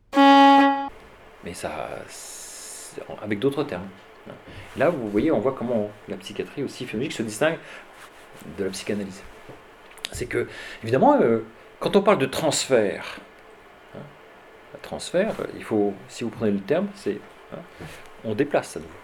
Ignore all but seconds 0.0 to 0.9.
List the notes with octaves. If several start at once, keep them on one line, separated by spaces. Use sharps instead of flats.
C#4